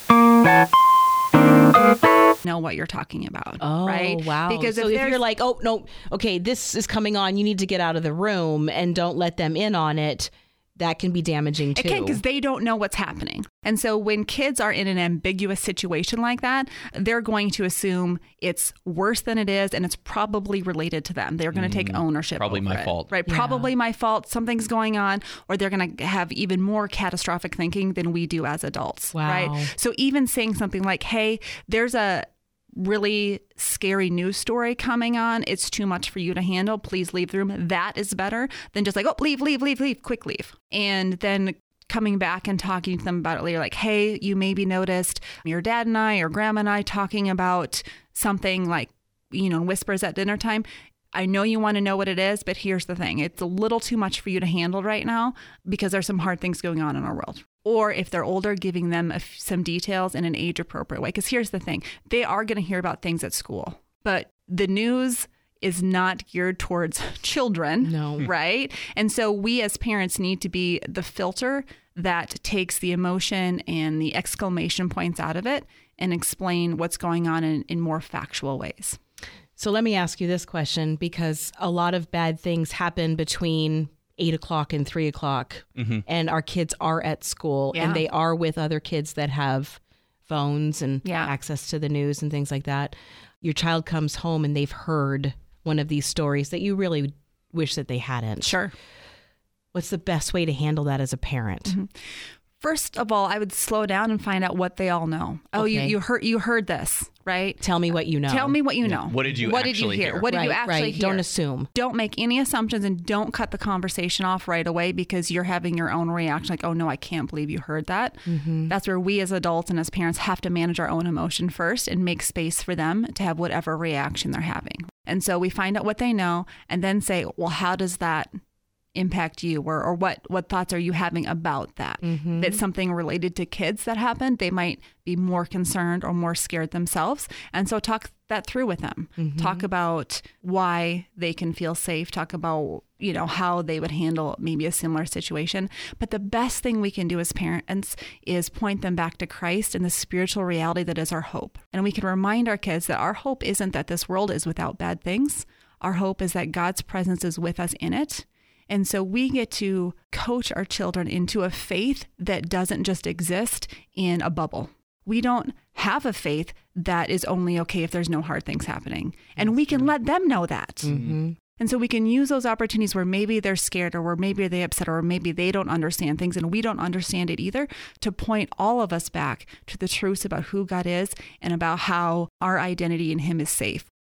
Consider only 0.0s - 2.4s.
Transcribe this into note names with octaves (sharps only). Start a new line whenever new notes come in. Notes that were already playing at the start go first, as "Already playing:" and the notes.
A#3 D6
E3 C#5 F#5 A5
C6
D#3 A#3 C4 D4
G#3 A#3 B4 F5 D#6
E4 A4 B4 C#5